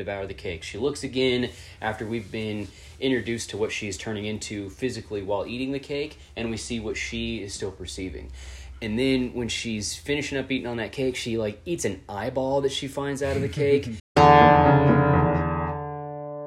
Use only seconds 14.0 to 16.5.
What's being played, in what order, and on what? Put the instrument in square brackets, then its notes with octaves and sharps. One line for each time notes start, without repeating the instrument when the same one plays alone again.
[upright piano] E2 [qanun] D3
[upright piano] F1
C#3
F1
E2